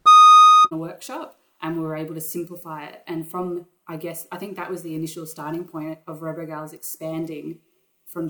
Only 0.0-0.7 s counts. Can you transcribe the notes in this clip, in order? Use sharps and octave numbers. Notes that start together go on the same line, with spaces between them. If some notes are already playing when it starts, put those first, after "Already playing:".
D#6